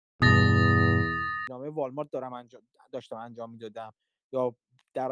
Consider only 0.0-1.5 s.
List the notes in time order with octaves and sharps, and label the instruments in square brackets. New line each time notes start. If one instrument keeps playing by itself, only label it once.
[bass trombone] E2 [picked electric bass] G2 B2 [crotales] D#6 A6 A#6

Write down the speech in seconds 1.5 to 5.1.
نامه والمارت دارم انجام داشتم انجام می‌دادم. یا در